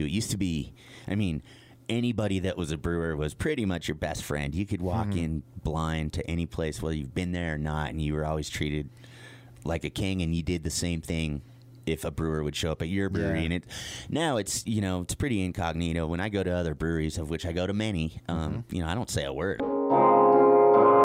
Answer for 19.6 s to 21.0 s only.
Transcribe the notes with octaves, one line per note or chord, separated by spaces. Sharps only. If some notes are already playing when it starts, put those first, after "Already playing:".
Already playing: D#3 G#3 C#4
C#3 F3 G#3 C4 D#4
C#4 F4
A#2 G#3 F4 G#4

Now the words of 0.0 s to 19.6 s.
It used to be, I mean. Anybody that was a brewer was pretty much your best friend. You could walk Mm-hmm. in blind to any place, whether you've been there or not, and you were always treated like a king. And you did the same thing if a brewer would show up at your brewery. Yeah. And it now it's you know it's pretty incognito. When I go to other breweries, of which I go to many, um, Mm-hmm. you know I don't say a word.